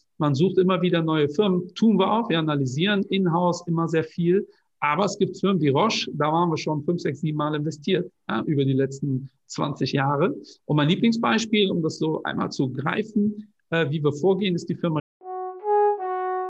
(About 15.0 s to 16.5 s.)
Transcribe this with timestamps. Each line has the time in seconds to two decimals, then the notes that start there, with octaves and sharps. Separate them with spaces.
15.24 F#4
15.62 G#4
15.99 F#4